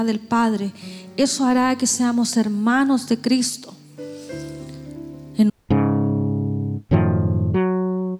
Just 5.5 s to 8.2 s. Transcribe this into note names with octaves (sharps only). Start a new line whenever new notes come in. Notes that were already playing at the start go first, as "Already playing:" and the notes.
G#2 C#3
F#2 A2 D#3 F3
F#3